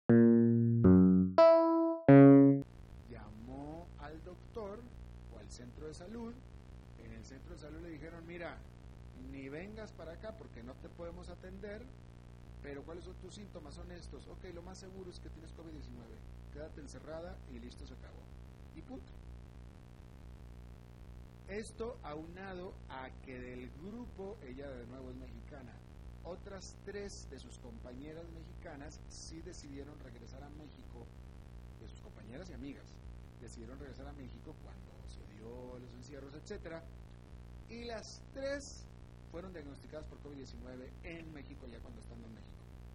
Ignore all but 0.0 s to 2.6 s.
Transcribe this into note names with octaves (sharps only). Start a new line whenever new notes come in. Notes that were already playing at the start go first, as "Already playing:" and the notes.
A#2
F#2
E4
C#3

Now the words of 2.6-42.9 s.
llamó al doctor o al centro de salud. En el centro de salud le dijeron, mira, ni vengas para acá porque no te podemos atender, pero ¿cuáles son tus síntomas? Son estos. Ok, lo más seguro es que tienes COVID-19. Quédate encerrada y listo, se acabó. Y punto. Esto aunado a que del grupo, ella de nuevo es mexicana, otras tres de sus compañeras mexicanas sí decidieron regresar a México, de sus compañeras y amigas, decidieron regresar a México cuando se dio los encierros, etcétera, y las tres fueron diagnosticadas por COVID-19 en México ya cuando están en México,